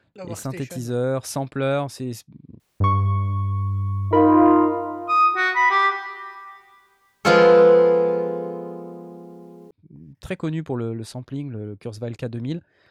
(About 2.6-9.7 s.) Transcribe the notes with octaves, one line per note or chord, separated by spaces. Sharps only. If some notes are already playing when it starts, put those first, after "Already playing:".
G2 C#6
D#4 F4 A#4 B5
D#6
F#4
B5
G4
F3 G#3 B3 F4 G#4 A4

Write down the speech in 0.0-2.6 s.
piano- et synthétiseur, sampler. C'est